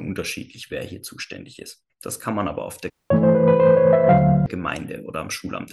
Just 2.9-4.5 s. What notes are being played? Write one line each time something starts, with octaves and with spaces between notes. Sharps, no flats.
G2 E3 A3 C#5
C5
B4
B4
C5
C#5
E5
D#2 D3 F#3 F5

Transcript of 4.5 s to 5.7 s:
Gemeinde oder am Schulamt